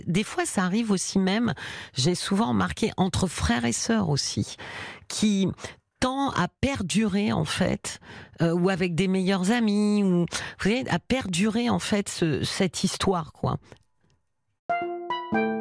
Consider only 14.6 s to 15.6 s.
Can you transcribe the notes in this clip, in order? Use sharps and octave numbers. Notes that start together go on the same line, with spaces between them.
F5
F4
B5
A3 E4 G5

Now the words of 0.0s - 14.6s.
Des fois ça arrive aussi même. J'ai souvent remarqué entre frères et sœurs aussi qui tend à perdurer en fait euh, ou avec des meilleurs amis ou vous voyez à perdurer en fait ce- cette histoire quoi.